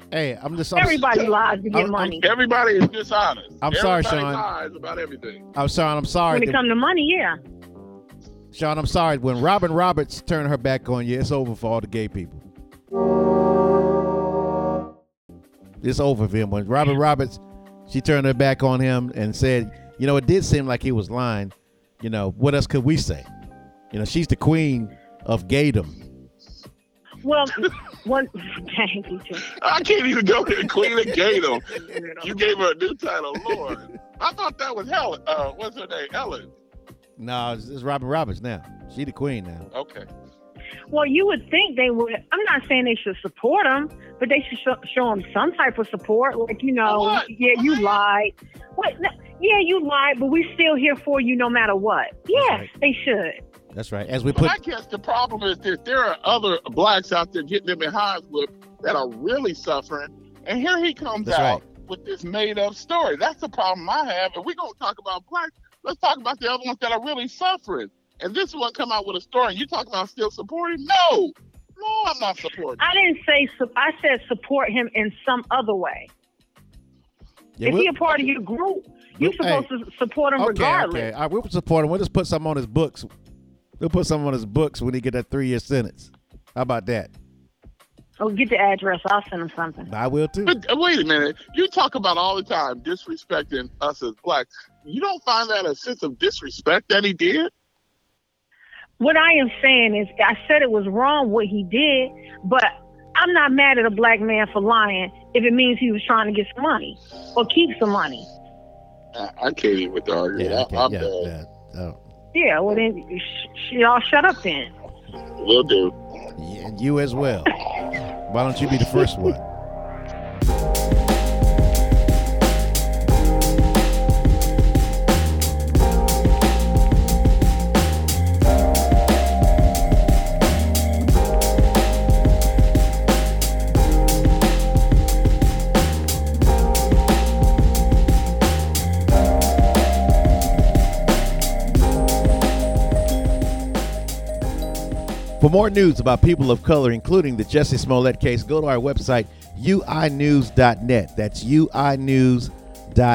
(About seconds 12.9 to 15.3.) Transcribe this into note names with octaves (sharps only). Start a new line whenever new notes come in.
D#2 F#3 A#3 G4